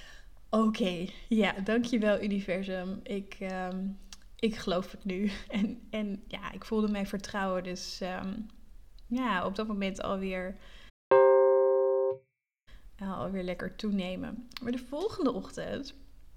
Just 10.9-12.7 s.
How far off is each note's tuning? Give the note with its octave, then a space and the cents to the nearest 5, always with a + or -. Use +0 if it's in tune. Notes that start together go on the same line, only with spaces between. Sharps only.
G4 +0 C5 +20 A#5 +0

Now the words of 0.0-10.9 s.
oké, ja, dankjewel universum. Ik, um, ik geloof het nu. En, en ja, ik voelde mij vertrouwen. Dus um, ja, op dat moment alweer,